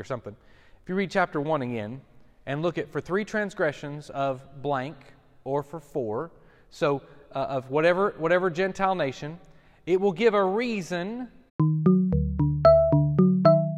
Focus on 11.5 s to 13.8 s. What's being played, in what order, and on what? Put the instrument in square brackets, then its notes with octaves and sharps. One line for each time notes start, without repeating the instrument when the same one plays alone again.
[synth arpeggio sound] D#3
F#3
D2
D3
D2 E5
D3
F#3
D#3 E5